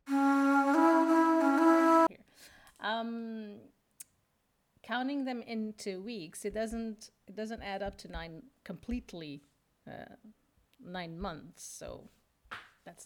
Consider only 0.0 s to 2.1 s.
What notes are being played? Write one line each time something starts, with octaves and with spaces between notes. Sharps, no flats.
C#4
E4
E4
C#4
E4